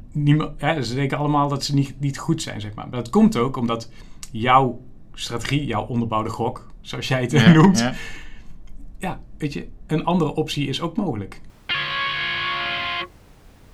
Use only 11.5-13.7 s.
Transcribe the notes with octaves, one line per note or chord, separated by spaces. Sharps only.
F4 C#5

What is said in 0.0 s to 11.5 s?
Niemand, hè, ze denken allemaal dat ze niet, niet goed zijn, zeg maar. Maar dat komt ook omdat jouw strategie, jouw onderbouwde gok, zoals jij het Ja, noemt, ja. Ja, weet je, een andere optie is ook mogelijk.